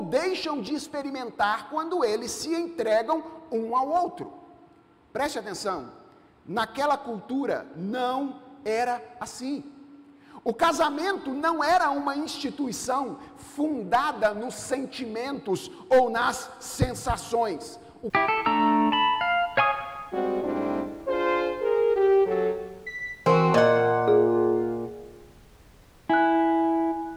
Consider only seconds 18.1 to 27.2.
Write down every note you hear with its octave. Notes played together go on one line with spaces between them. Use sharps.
E4 G4
A4
A3 D4 A#5 E6
A5 B5
F5
C#5 F5 G#5 C#6 D#6
G3 G#3 C4 F#4
G#2 G3 A3 C4 D4 E4
D4 F4 G#4 C5
G#4 A#4
G4
F#2 F#3 A4
B6
E3 C4 F#4 A#4 G#5
A#2 A#3 D#5 F#5
F4 G#4
E4 G#5 F#6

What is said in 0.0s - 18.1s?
deixam de experimentar quando eles se entregam um ao outro. Preste atenção, naquela cultura não era assim. O casamento não era uma instituição fundada nos sentimentos ou nas sensações. O